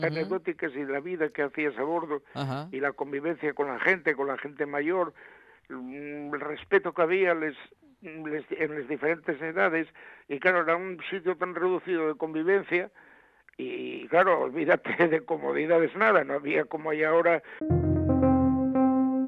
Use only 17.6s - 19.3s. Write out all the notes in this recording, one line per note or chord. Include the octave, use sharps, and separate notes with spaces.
D#4
F2 C3 D#3 F4
D#4
D#4
C4
C4
C4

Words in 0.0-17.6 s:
anecdóticas y la vida que hacías a bordo y la convivencia con la gente, con la gente mayor, mm, el respeto que había les, les- en las diferentes edades, y claro, era un sitio tan reducido de convivencia, y claro, olvídate de comodidades nada, no había como hay ahora